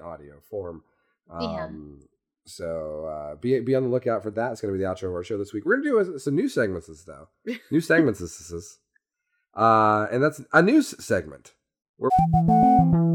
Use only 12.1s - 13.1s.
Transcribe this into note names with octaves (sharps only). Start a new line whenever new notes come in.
F#5
E3 G5
E3 F#5
A3 F#5
C4
E3
E3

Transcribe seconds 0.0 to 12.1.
audio form. Yeah. Um, So uh, be be on the lookout for that. It's going to be the outro of our show this week. We're going to do a, some new segments, this though. new segments, this is. Uh, and that's a news segment where